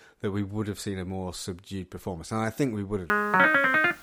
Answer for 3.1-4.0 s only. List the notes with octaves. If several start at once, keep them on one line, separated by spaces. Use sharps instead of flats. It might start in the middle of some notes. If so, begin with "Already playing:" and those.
Already playing: G#3
F#3
C#4
D#4
C#4
C4
D#4
F4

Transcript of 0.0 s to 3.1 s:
that we would have seen a more subdued performance, and I think we would have